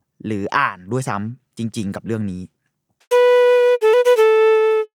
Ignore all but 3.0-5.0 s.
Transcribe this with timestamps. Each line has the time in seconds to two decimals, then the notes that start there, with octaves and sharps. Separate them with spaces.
3.11 B4
3.82 A4
3.93 B4
4.05 B4
4.17 A4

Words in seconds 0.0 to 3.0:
หรืออ่านด้วยซ้ำจริง ๆ กับเรื่องนี้